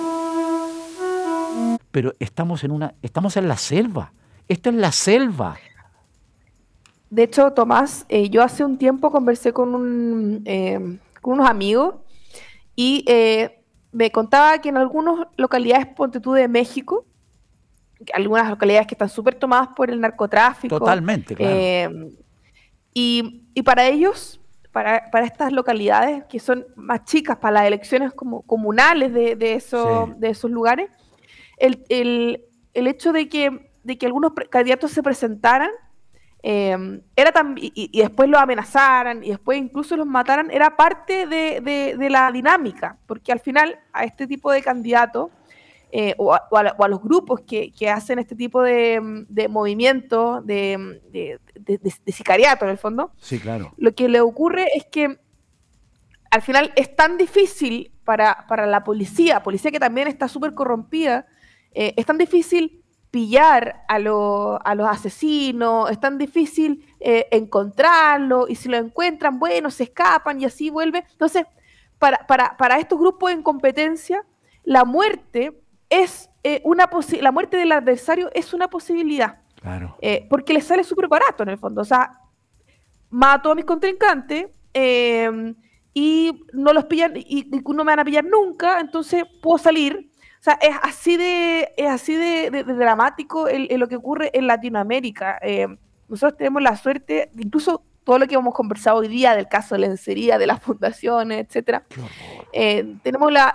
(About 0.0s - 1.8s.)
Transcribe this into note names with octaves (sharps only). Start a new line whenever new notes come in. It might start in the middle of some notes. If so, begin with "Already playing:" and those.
Already playing: E4
F#4
E4
A#3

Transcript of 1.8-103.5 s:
pero estamos en una, estamos en la selva. Esto es la selva. De hecho, Tomás, eh, yo hace un tiempo conversé con, un, eh, con unos amigos y eh, me contaba que en algunas localidades, Ponte tú de México, algunas localidades que están súper tomadas por el narcotráfico. Totalmente, claro. Eh, y, y, para ellos, para, para, estas localidades que son más chicas, para las elecciones como comunales de, de, eso, sí. de esos lugares, el, el, el, hecho de que, de que algunos candidatos se presentaran eh, era y, y, después los amenazaran y después incluso los mataran, era parte de, de, de la dinámica, porque al final a este tipo de candidatos eh, o, a, o, a, o, a, los grupos que, que hacen este tipo de, de movimiento, de, de, de, sicariato en el fondo, sí, claro. lo que le ocurre es que al final es tan difícil para, para la policía, policía que también está súper corrompida, eh, es tan difícil pillar a, lo, a, los asesinos, es tan difícil eh, encontrarlo, y si lo encuentran, bueno, se escapan y así vuelve. Entonces, para, para, para estos grupos en competencia, la muerte es eh, una la muerte del adversario es una posibilidad. Claro. Eh, porque le sale súper barato en el fondo. O sea, mato a mis contrincantes eh, y no los pillan y, y, no me van a pillar nunca, entonces puedo salir. O sea, es así de, es así de, de, de dramático el, el lo que ocurre en Latinoamérica. Eh, nosotros tenemos la suerte, incluso todo lo que hemos conversado hoy día del caso de lencería, de las fundaciones, etcétera. Eh, tenemos la,